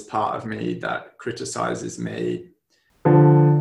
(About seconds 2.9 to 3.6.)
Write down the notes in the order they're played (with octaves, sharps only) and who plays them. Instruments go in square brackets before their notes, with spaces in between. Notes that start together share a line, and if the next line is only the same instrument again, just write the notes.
[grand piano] D3 F3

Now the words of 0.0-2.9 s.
part of me that criticizes me.